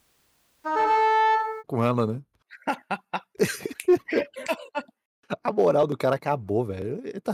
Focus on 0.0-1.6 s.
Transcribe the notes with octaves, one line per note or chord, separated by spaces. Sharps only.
D#4
A4
A4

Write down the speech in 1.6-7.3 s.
com ela, né? a moral do cara acabou, velho. Ele tá